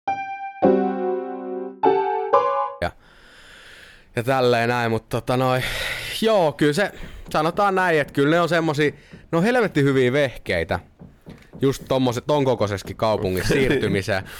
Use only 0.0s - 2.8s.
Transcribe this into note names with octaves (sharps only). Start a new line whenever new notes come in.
G5
G3 C4 F#4
G4 A4 F#5 G#5 A5
B4 C#5 G#5 C6 D6